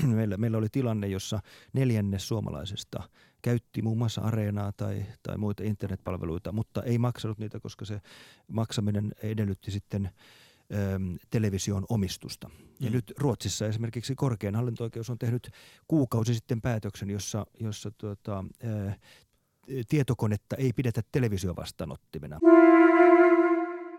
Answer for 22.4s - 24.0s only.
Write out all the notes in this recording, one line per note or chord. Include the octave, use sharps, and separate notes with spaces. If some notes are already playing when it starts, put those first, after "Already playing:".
E4 F4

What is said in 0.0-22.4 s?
meillä, meillä oli tilanne, jossa neljännes suomalaisesta käytti muun muassa areenaa tai, tai muita internetpalveluita, mutta ei maksanut niitä, koska se maksaminen edellytti sitten television omistusta. Ja mm. nyt Ruotsissa esimerkiksi korkein hallinto-oikeus on tehnyt kuukausi sitten päätöksen, jossa, jossa tuota, tietokonetta ei pidetä televisiovastaanottimena.